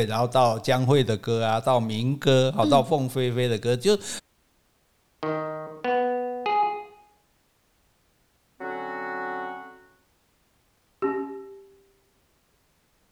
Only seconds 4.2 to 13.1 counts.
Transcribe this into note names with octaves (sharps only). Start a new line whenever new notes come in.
D#3
B3
G#4
D3 F#3 C4 C#4 F#4
C#4 G4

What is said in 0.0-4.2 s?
然后到江蕙的歌啊，到民。民歌好到凤飞飞的歌，就